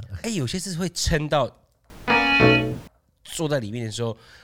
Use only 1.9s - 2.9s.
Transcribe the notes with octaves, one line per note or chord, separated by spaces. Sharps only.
A#3 B3 C#4 D5 G#5
B1 A3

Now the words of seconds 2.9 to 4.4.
坐在里面的时候，